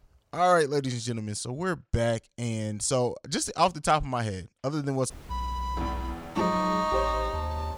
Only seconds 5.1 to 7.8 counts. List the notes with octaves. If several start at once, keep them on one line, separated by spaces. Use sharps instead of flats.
B1 B5
G#1 E2
G#2 F3 F#3 G#3 D#4 C#6
A1 G4 C5 C#5
D#2 A5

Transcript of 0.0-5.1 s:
All right, ladies and gentlemen. So we're back, and so just off the top of my head, other than what's